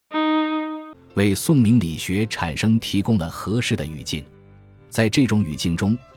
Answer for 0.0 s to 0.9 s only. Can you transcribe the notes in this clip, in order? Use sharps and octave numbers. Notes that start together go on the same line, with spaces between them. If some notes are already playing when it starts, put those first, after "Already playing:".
D#4